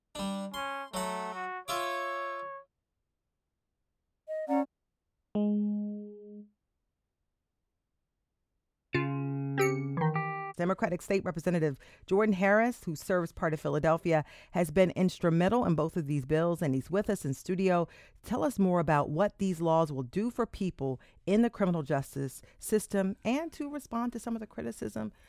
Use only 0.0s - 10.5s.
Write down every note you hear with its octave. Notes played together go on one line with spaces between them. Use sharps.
G3 D4
C#4 C6
F#3 A3 F#5
F#4
F4 C#5 E5 D6
D#5
C#4 D5 F#5 A#5
G#3
C#3 F4
C4 G4 C#7
D#3 E3
G4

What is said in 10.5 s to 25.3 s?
Democratic State Representative Jordan Harris, who serves part of Philadelphia, has been instrumental in both of these bills, and he's with us in studio. Tell us more about what these laws will do for people in the criminal justice system and to respond to some of the criticism.